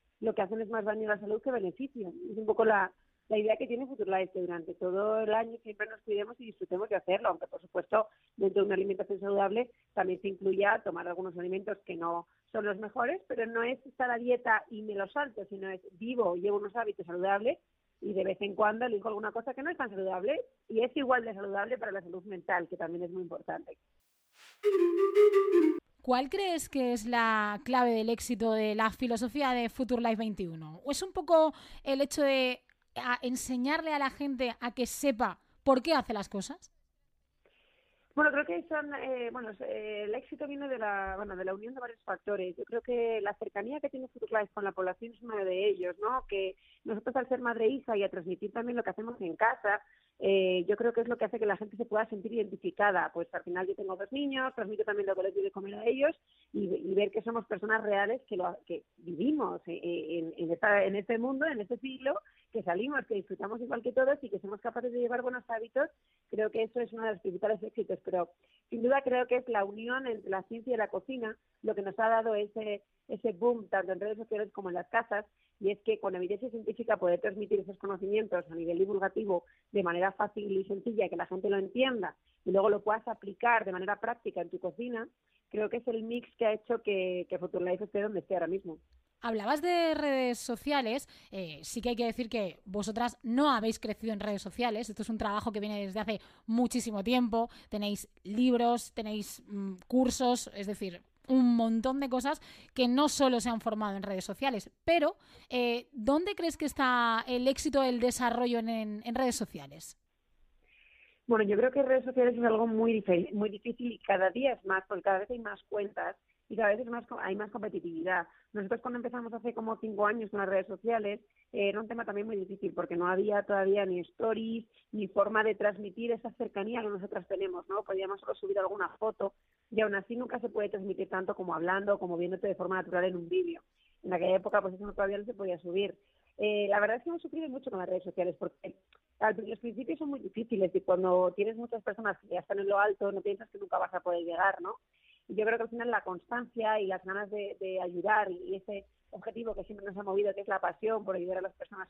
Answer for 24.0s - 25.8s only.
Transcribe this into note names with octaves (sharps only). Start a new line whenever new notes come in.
G#4
G4
F4
G4
G#4
G4
F4
D#4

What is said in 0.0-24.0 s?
lo que hacen es más daño a la salud que beneficio. Es un poco la, la idea que tiene Futurlife, que durante todo el año siempre nos cuidemos y disfrutemos de hacerlo, aunque por supuesto dentro de una alimentación saludable también se incluya tomar algunos alimentos que no son los mejores, pero no es estar a dieta y me lo salto, sino es vivo, llevo unos hábitos saludables y de vez en cuando elijo alguna cosa que no es tan saludable y es igual de saludable para la salud mental, que también es muy importante.